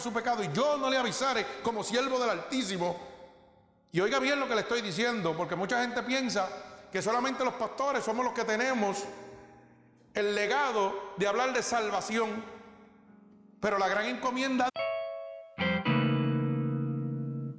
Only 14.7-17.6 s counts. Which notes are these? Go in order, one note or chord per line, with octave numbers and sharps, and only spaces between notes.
C#5 E5
F2 G3 G4 G#4 C5
C#3 E3 A3 A#3 D#4 B4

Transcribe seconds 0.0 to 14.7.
su pecado y yo no le avisare como siervo del Altísimo, y oiga bien lo que le estoy diciendo, porque mucha gente piensa que solamente los pastores somos los que tenemos el legado de hablar de salvación. Pero la gran encomienda